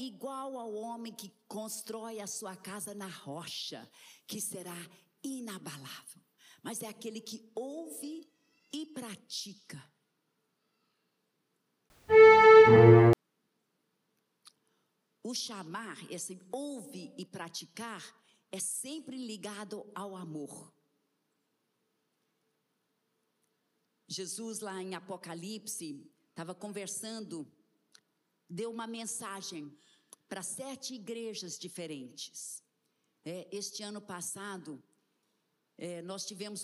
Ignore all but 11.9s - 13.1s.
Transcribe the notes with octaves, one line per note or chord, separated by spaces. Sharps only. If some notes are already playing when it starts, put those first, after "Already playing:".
A4
A#2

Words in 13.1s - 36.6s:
O chamar, esse ouve e praticar, é sempre ligado ao amor. Jesus, lá em Apocalipse, estava conversando, deu uma mensagem para sete igrejas diferentes. É, este ano passado, é, nós tivemos